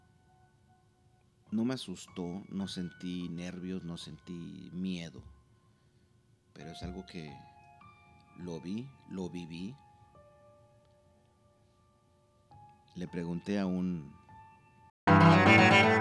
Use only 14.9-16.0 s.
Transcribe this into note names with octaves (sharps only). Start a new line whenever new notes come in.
G2 E3
E3
F#3
A2 G3
F#3
G3
A3